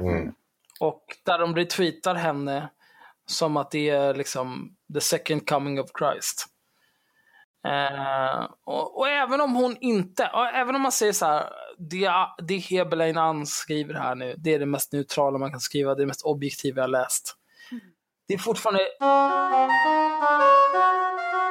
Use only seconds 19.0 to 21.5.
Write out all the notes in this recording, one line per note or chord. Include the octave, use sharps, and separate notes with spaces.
C#4
F#4
C4
A#5
D#4
D4
C#5
F#4
F#4
F5
F#4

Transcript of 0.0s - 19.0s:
Mm. Och där de retweetar henne som att det är liksom the second coming of Christ. Eh, och, och även om hon inte, även om man säger så här, det, det Hebelein Ann skriver här nu, det är det mest neutrala man kan skriva, det är det mest objektiva jag läst. Det är fortfarande